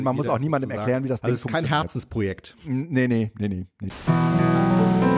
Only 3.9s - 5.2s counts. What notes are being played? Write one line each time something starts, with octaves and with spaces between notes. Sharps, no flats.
B2 E3
F#3
B2
G3
F#3
A3
B3 C4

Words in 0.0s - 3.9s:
man muss auch niemandem erklären, wie das also Ding ist kein Herzensprojekt. Nee, nee, nee, nee, nee,